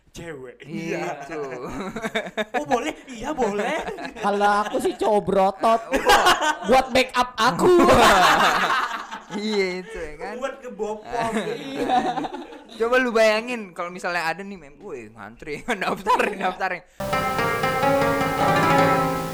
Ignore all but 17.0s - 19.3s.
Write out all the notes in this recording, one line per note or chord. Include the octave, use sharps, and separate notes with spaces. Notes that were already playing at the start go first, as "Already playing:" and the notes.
Already playing: C3 G3
C4
A#3
C4
C#4
A#3
C4
C#3 E3 G3 A#3
G4
F4
E4
C#4
C4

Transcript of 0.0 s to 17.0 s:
cewek. iya tuh Oh boleh? Iya boleh. Kalau aku sih cowok brotot buat backup aku. iya itu ya kan Buat ngebopong. Coba lu bayangin kalau misalnya ada nih mem, woi ngantri daftarin daftarin.